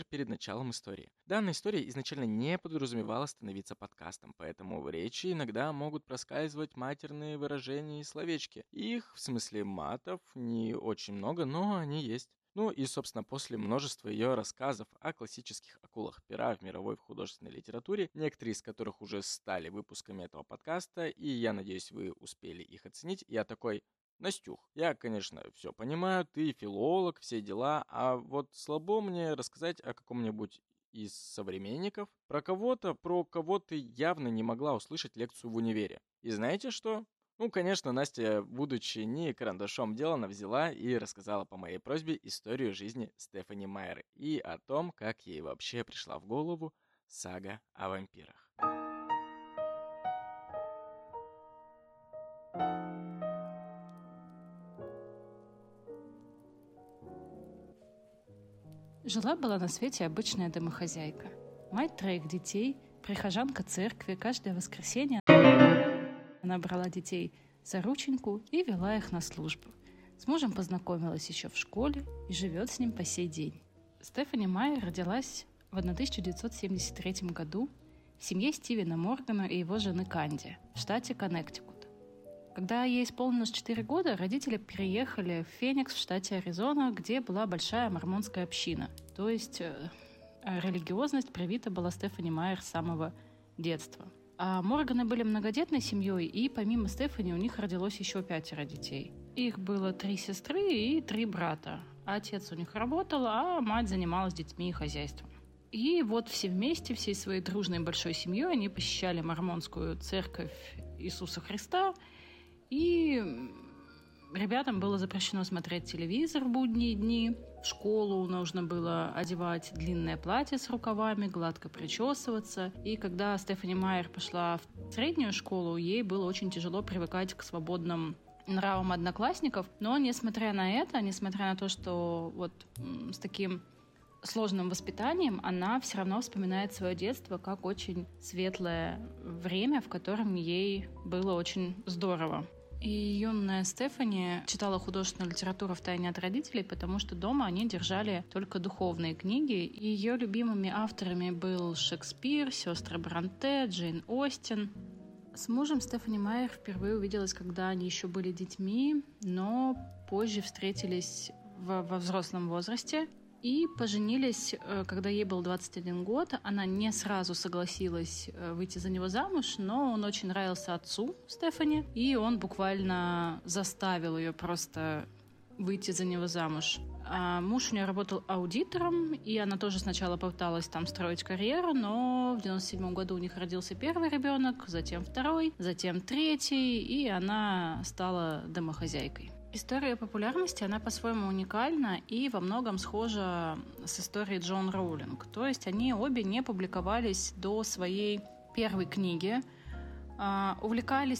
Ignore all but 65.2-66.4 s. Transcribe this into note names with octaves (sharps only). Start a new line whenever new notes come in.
E3 C#4 D#4
C3 C4 D4
E3 C4 D4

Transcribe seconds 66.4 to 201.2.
она брала детей за рученьку и вела их на службу. С мужем познакомилась еще в школе и живет с ним по сей день. Стефани Майер родилась в 1973 году в семье Стивена Моргана и его жены Канди в штате Коннектикут. Когда ей исполнилось 4 года, родители переехали в Феникс в штате Аризона, где была большая мормонская община, то есть э, религиозность привита была Стефани Майер с самого детства. А Морганы были многодетной семьей, и помимо Стефани у них родилось еще пятеро детей. Их было три сестры и три брата. Отец у них работал, а мать занималась детьми и хозяйством. И вот все вместе, всей своей дружной большой семьей, они посещали Мормонскую церковь Иисуса Христа и Ребятам было запрещено смотреть телевизор в будние дни. В школу нужно было одевать длинное платье с рукавами, гладко причесываться. И когда Стефани Майер пошла в среднюю школу, ей было очень тяжело привыкать к свободным нравам одноклассников. Но, несмотря на это, несмотря на то, что вот с таким сложным воспитанием, она все равно вспоминает свое детство как очень светлое время, в котором ей было очень здорово. И юная Стефани читала художественную литературу в тайне от родителей, потому что дома они держали только духовные книги. И ее любимыми авторами был Шекспир, сестры Бранте, Джейн Остин. С мужем Стефани Майер впервые увиделась, когда они еще были детьми, но позже встретились во, во взрослом возрасте. И поженились, э, когда ей был 21 год. Она не сразу согласилась э, выйти за него замуж, но он очень нравился отцу Стефани, и он буквально заставил ее просто выйти за него замуж. А муж у нее работал аудитором, и она тоже сначала пыталась там строить карьеру, но в 97 году у них родился первый ребенок, затем второй, затем третий, и она стала домохозяйкой. История популярности, она по-своему уникальна и во многом схожа с историей Джон Роулинг. То есть они обе не публиковались до своей первой книги, а, увлекались